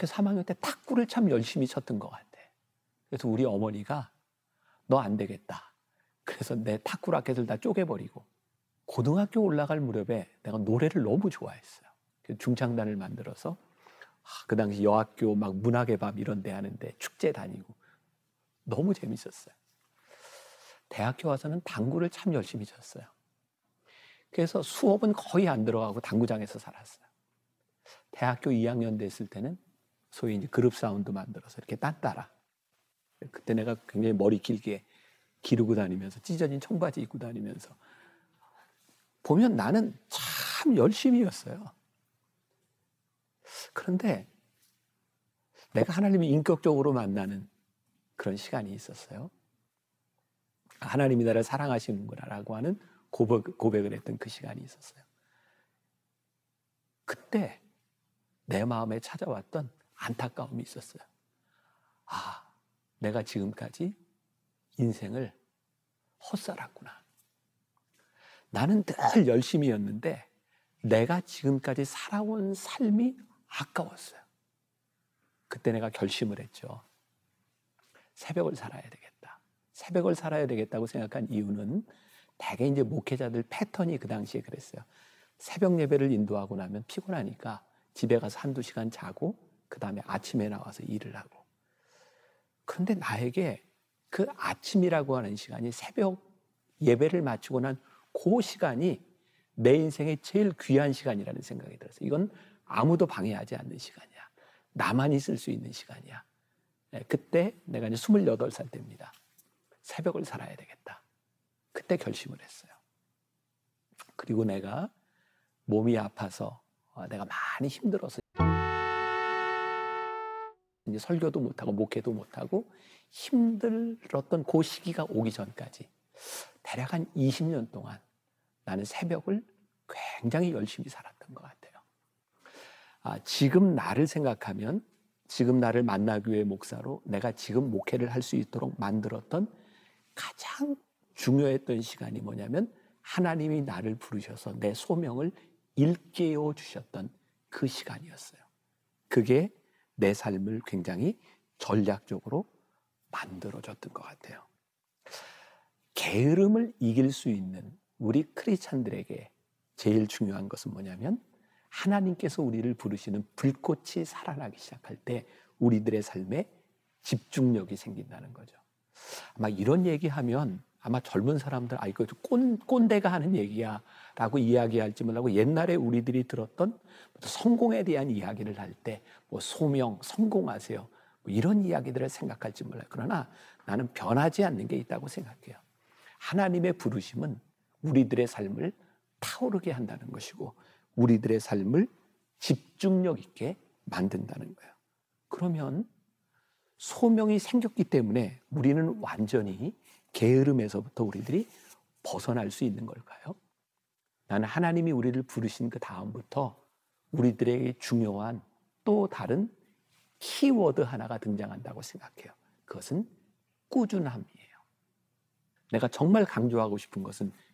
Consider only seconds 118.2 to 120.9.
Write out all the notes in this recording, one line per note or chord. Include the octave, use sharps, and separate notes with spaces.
F2 E3 F#4 A4 C#6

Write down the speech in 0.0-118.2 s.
3학년 때 탁구를 참 열심히 쳤던 것 같아. 그래서 우리 어머니가 너안 되겠다. 그래서 내 탁구 라켓을 다 쪼개버리고 고등학교 올라갈 무렵에 내가 노래를 너무 좋아했어요. 중창단을 만들어서 그 당시 여학교 막 문학의 밤 이런 데 하는데 축제 다니고 너무 재밌었어요. 대학교 와서는 당구를 참 열심히 쳤어요. 그래서 수업은 거의 안 들어가고 당구장에서 살았어요. 대학교 2학년 됐을 때는 소위 이제 그룹 사운드 만들어서 이렇게 딴따라. 그때 내가 굉장히 머리 길게 기르고 다니면서 찢어진 청바지 입고 다니면서 보면 나는 참 열심히였어요. 그런데 내가 하나님을 인격적으로 만나는 그런 시간이 있었어요. 하나님이 나를 사랑하시는구나라고 하는 고백, 고백을 했던 그 시간이 있었어요. 그때 내 마음에 찾아왔던 안타까움이 있었어요. 아, 내가 지금까지 인생을 헛살았구나. 나는 늘 열심히였는데 내가 지금까지 살아온 삶이 아까웠어요. 그때 내가 결심을 했죠. 새벽을 살아야 되겠다. 새벽을 살아야 되겠다고 생각한 이유는 대개 이제 목회자들 패턴이 그 당시에 그랬어요. 새벽 예배를 인도하고 나면 피곤하니까 집에 가서 한두 시간 자고 그 다음에 아침에 나와서 일을 하고. 그런데 나에게 그 아침이라고 하는 시간이 새벽 예배를 마치고 난그 시간이 내 인생의 제일 귀한 시간이라는 생각이 들었어요. 이건 아무도 방해하지 않는 시간이야. 나만이 쓸수 있는 시간이야. 네, 그때 내가 이제 28살 때입니다. 새벽을 살아야 되겠다. 그때 결심을 했어요. 그리고 내가 몸이 아파서 어, 내가 많이 힘들어서